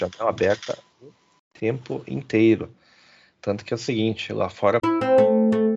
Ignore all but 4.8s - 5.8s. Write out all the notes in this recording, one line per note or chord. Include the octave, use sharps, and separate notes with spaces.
E4
C4
A3
A3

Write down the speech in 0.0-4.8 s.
janela aberta o tempo inteiro. Tanto que é o seguinte, lá fora